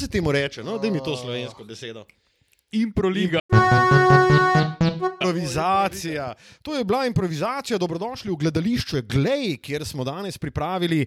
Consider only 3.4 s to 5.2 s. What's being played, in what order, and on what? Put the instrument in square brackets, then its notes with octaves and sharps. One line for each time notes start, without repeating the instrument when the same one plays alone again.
[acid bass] A2 [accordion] F#4
[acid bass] B2
C#3
C#3
D3
D#3
E3
[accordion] F#4